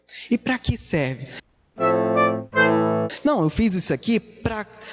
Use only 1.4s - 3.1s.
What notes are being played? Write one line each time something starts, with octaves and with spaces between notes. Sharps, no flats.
A2 F3 A3 C4 E5
D5
A2 E3 A3 C5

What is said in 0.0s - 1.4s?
E para que serve?